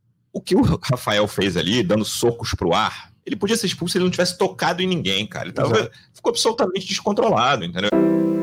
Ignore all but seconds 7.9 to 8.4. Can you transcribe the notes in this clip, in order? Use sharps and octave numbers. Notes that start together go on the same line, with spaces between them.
E3 G3 C4 E4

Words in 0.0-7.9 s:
o que o Rafael fez ali, dando socos pro ar, ele podia ser expulso se ele não tivesse tocado em ninguém, cara. Ele tava, ficou absolutamente descontrolado, entendeu?